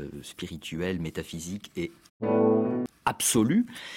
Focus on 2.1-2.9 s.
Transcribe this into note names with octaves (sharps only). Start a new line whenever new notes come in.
A2 G3 A3 B3 D4
B2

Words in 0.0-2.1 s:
spirituelle, métaphysique et